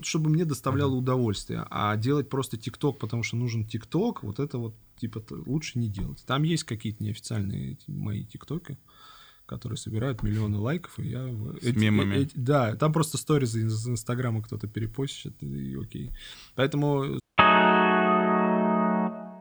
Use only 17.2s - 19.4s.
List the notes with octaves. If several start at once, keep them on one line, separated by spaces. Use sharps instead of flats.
F#3 A3 D#4 F#4 G#4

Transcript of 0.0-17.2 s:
чтобы мне доставляло удовольствие. А делать просто ТикТок, потому что нужен ТикТок, вот это вот типа лучше не делать. Там есть какие-то неофициальные мои ТикТоки которые собирают миллионы лайков, и я... С эти, мемами. Эти, да, там просто сторизы из Инстаграма кто-то перепостит, и окей. Поэтому